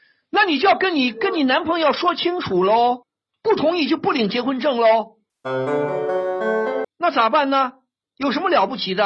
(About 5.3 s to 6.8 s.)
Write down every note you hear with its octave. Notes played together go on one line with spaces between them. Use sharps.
C3
D3
F#3
F#3
A3
C4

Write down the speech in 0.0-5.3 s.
那你就要跟你跟你男朋友说清楚喽，不同意就不领结婚证喽。